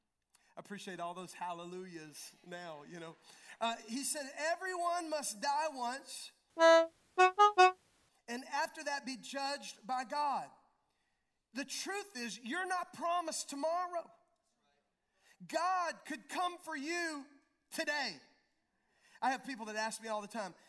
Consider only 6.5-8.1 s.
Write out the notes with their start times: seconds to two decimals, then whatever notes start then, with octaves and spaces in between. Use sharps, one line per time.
6.59 E4
7.19 F#4
7.39 G#4
7.58 F#4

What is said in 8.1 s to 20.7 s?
and after that be judged by God. The truth is, you're not promised tomorrow. God could come for you today. I have people that ask me all the time,